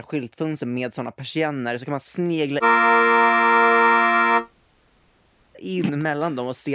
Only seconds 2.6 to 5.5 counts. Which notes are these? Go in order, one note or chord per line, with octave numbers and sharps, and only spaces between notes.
A#3 F4 A#4 D6 E6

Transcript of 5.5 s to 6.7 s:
in mellan dem och se